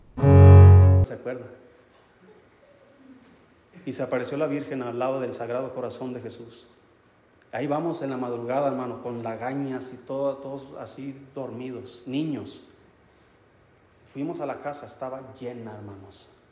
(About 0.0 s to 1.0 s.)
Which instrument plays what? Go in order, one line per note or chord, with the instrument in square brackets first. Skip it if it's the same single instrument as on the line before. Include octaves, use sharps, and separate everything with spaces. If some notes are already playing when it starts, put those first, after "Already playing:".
[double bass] F#2 C#3